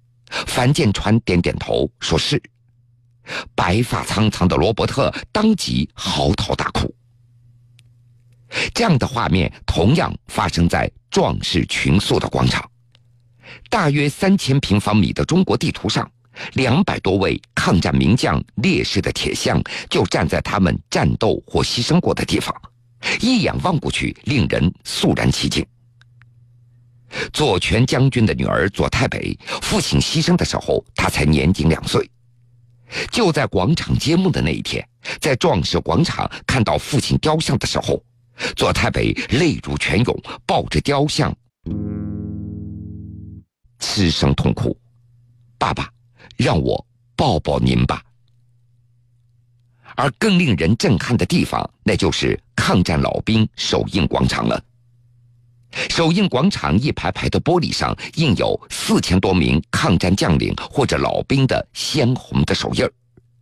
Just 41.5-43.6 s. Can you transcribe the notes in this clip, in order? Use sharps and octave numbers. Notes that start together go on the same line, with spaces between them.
E2 G#2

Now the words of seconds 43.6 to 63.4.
失声痛哭：“爸爸，让我抱抱您吧。”而更令人震撼的地方，那就是抗战老兵首映广场了。首映广场一排排的玻璃上印有四千多名抗战将领或者老兵的鲜红的手印。